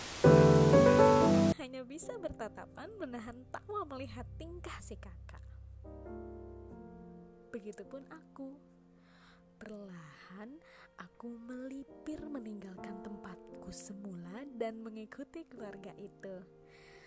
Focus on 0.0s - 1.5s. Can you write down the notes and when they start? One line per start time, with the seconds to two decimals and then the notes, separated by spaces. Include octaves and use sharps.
0.24 E2 D3 A3 G4 B4
0.73 G2 D3 G3 B3 C#5
0.86 B4
0.99 A4 C#5
1.21 G2 E3 B3 E4